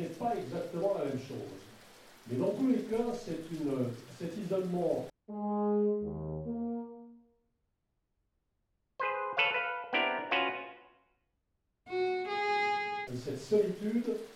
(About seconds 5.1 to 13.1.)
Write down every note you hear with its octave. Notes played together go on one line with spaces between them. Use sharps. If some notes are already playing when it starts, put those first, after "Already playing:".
G#3
D#2
A#3
G#4 B4 C5
A4 B4 C#5 F5
B4 F5
B3 C4 D4 E4 G4 A#4
C#4 F4 F#4 B4 F5
F#4
G#4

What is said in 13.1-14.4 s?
et cette solitude,